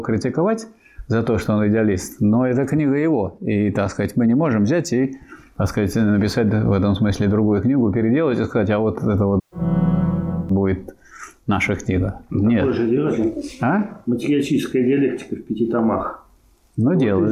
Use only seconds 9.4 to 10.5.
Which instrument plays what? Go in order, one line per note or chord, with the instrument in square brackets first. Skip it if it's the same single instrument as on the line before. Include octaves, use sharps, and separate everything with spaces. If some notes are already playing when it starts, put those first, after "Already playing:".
[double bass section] F1 E3 [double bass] F#3